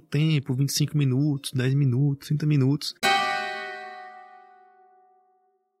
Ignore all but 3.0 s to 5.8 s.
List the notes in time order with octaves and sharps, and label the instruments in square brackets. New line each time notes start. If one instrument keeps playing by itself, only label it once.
[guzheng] F#4 G4 D#5 F#5 G5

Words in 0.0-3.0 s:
tempo, 25 minutos, 10 minutos, 30 minutos.